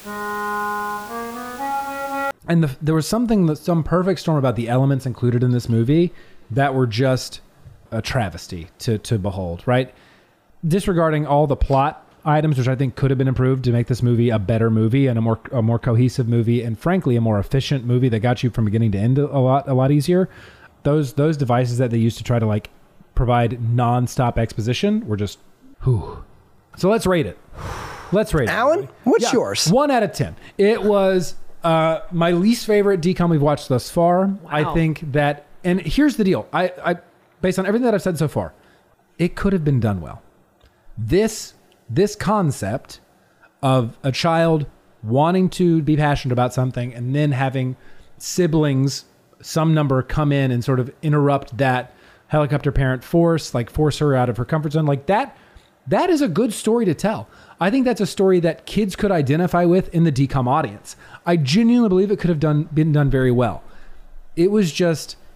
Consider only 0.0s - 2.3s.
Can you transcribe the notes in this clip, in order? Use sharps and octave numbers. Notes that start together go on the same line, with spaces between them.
G#3
A#3
B3
C#4
C#4
C#4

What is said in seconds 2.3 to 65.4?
And the, there was something, that, some perfect storm about the elements included in this movie that were just a travesty to, to behold, right? disregarding all the plot items, which I think could have been improved to make this movie a better movie and a more a more cohesive movie, and frankly a more efficient movie that got you from beginning to end a lot a lot easier. Those those devices that they used to try to like provide nonstop exposition We're just whew. So let's rate it. Let's rate it. Alan, everybody. what's yours? One out of ten. It was uh, my least favorite DCOM we've watched thus far. I think that, and here's the deal. I, I, based on everything that I've said so far, it could have been done well. This, this concept of a child wanting to be passionate about something and then having siblings, some number, come in and sort of interrupt that helicopter parent force, like force her out of her comfort zone, like that. That is a good story to tell. I think that's a story that kids could identify with in the DCOM audience. I genuinely believe it could have done been done very well. It was just